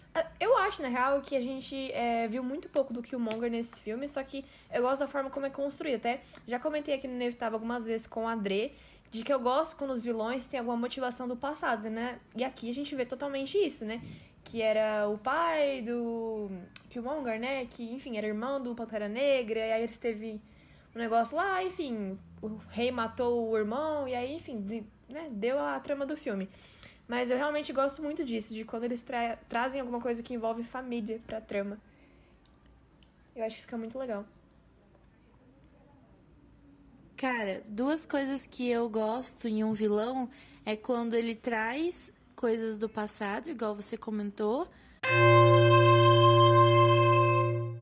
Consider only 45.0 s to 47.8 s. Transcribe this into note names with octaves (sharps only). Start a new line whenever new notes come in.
A#2 C5